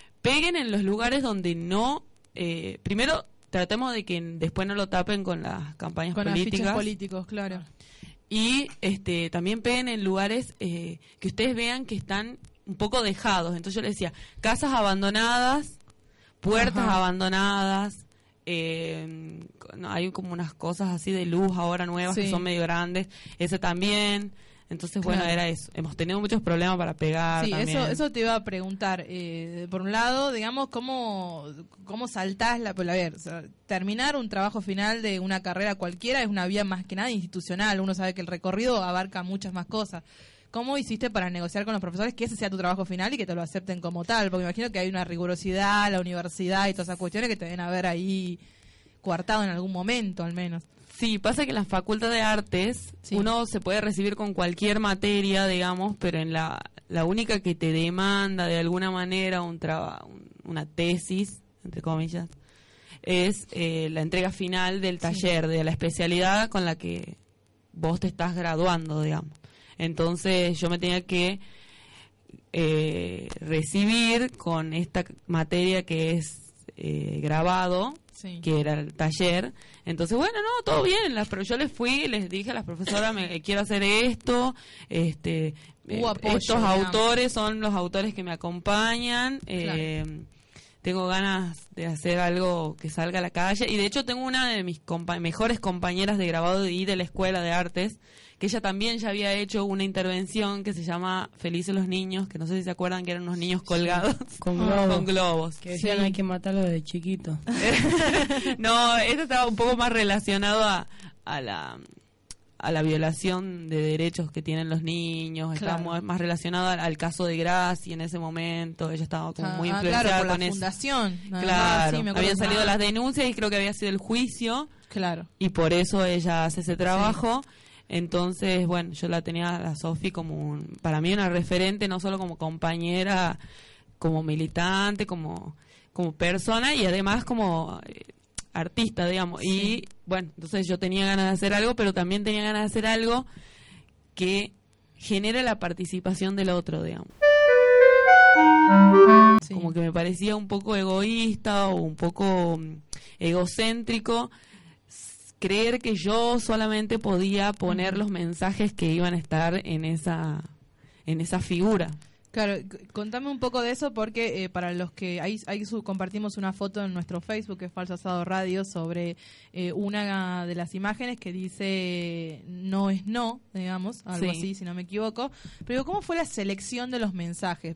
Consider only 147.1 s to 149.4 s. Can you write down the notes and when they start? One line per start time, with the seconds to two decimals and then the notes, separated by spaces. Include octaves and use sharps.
147.22 D5
147.48 B4
147.80 C5
148.07 F#5
148.36 D#4
148.69 G3
148.92 G4
149.06 A3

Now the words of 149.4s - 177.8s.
Sí. Como que me parecía un poco egoísta o un poco mm, egocéntrico creer que yo solamente podía poner los mensajes que iban a estar en esa en esa figura. Claro, contame un poco de eso porque eh, para los que ahí, ahí su- compartimos una foto en nuestro Facebook que es Falso Asado Radio sobre eh, una de las imágenes que dice no es no, digamos, algo Sí. así si no me equivoco. Pero digo, ¿cómo fue la selección de los mensajes?